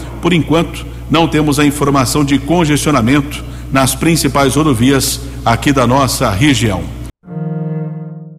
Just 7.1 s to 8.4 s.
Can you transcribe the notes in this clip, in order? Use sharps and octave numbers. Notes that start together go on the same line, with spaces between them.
D#3 F3